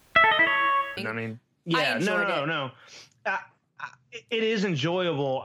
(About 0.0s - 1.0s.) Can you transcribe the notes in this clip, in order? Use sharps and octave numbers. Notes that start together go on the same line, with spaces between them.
E5
A4
D#5
E4
C#5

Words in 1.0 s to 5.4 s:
thing. I mean, I yeah, no, no, no, it. no. Uh, it is enjoyable.